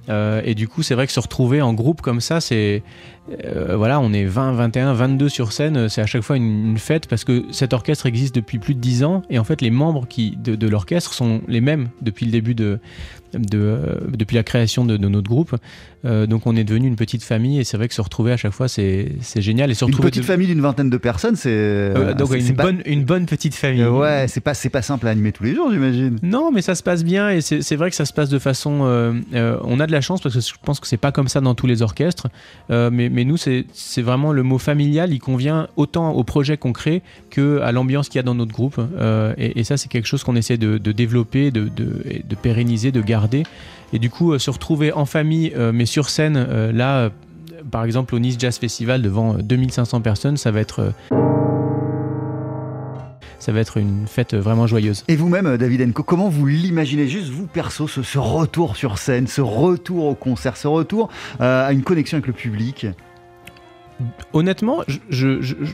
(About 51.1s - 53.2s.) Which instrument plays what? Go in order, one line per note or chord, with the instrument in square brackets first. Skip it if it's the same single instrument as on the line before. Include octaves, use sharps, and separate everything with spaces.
[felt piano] G#2 C3 D#3 G#3 A3 D4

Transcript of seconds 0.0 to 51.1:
Et du coup, c'est vrai que se retrouver en groupe comme ça, c'est. voilà, on est 20, 21, 22 sur scène, c'est à chaque fois une, fête parce que cet orchestre existe depuis plus de 10 ans et en fait, les membres qui, de l'orchestre sont les mêmes depuis le début de. De euh, depuis la création de, de notre groupe. Euh, donc, on est devenu une petite famille et c'est vrai que se retrouver à chaque fois, c'est génial. Et se Une petite de- famille d'une vingtaine de personnes, c'est. Euh, donc, une, pas- bonne, une bonne petite famille. Euh, ouais, c'est pas, c'est pas simple à animer tous les jours, j'imagine. Non, mais ça se passe bien et c'est vrai que ça se passe de façon. on a de la chance parce que je pense que c'est pas comme ça dans tous les orchestres. Mais, mais nous, c'est vraiment le mot familial. Il convient autant au projet qu'on crée que à l'ambiance qu'il y a dans notre groupe. Et, et ça, c'est quelque chose qu'on essaie de, de développer, de, de pérenniser, de garder. Et du coup, euh, se retrouver en famille, euh, mais sur scène, euh, là. par exemple, au Nice Jazz Festival devant euh, 2500 personnes, ça va être,